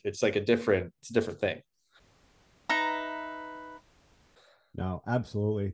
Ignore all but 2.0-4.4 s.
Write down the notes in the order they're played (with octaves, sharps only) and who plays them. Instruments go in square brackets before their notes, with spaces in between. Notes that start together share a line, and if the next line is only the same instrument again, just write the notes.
[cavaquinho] D#4 B4 E5 A#5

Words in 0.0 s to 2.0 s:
It's like a different it's a different thing.